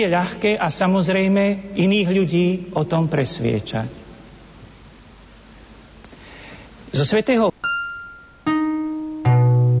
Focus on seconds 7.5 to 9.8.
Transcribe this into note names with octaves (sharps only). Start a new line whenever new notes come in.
F6
D#4
B2